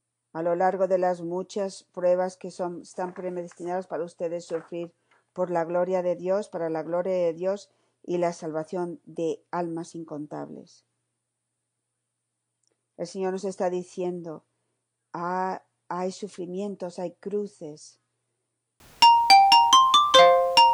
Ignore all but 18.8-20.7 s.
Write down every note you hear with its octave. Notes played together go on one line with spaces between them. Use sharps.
A#5
G5
A#5
C6
D6
C5 F5 C6
A#5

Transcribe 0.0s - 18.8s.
a lo largo de las muchas pruebas que son, están predestinadas para ustedes sufrir por la gloria de Dios, para la gloria de Dios y la salvación de almas incontables. El Señor nos está diciendo, ah, hay sufrimientos, hay cruces